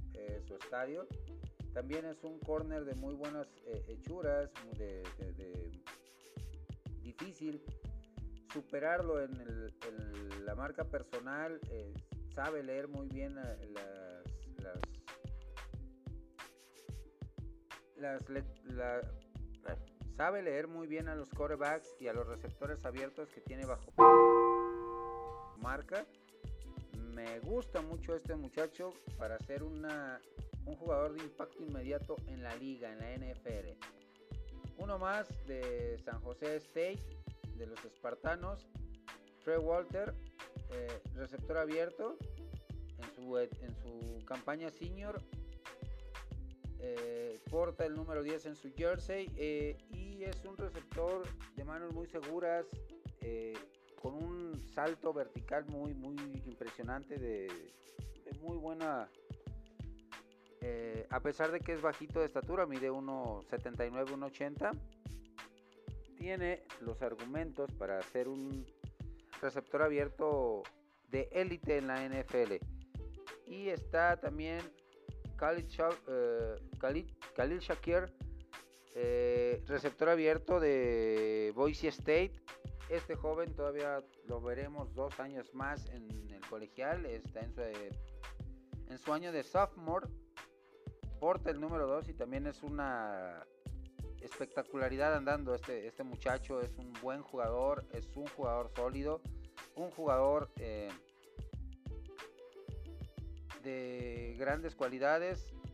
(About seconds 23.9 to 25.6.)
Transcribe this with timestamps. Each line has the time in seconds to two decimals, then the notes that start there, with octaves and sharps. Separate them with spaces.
23.98 F4 A#4 G5 B5 C6 D#6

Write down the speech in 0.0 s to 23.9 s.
eh, su estadio. También es un corner de muy buenas eh, hechuras, difícil superarlo en, la marca personal, sabe leer muy bien las sabe leer muy bien a los corebacks y a los receptores abiertos que tiene bajo